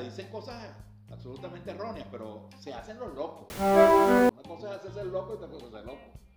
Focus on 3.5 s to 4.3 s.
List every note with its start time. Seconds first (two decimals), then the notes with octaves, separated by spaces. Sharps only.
3.58 G3
3.76 E4
3.91 G3
4.07 B3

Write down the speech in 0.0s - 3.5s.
Dicen cosas absolutamente erróneas, pero se hacen los locos.